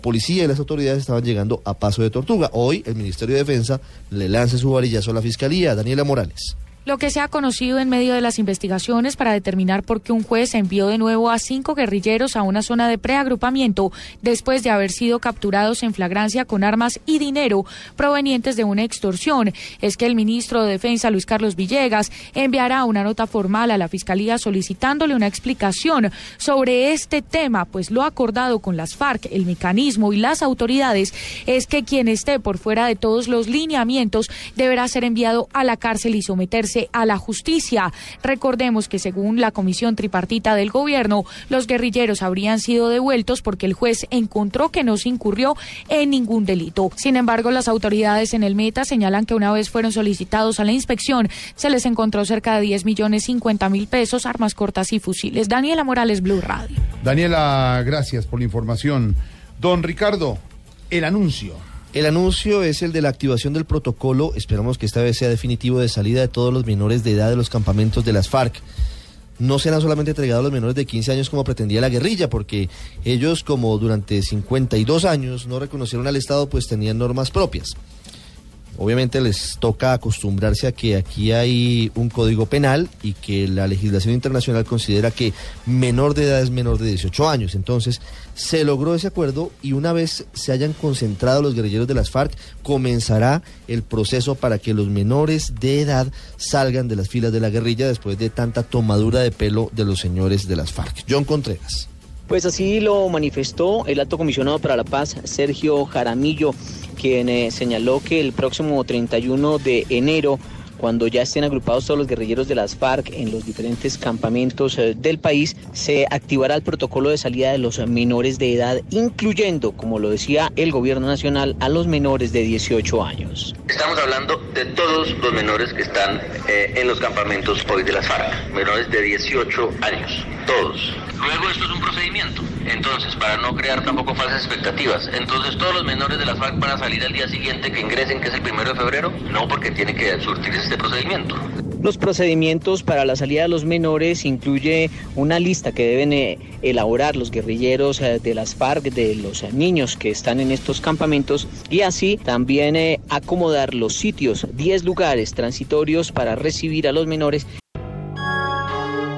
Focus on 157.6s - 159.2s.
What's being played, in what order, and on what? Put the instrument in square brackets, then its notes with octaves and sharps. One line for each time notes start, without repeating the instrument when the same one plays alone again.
[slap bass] G1
[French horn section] D3 F#3 [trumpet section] C#4 [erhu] G#6
[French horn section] D3 [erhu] G#4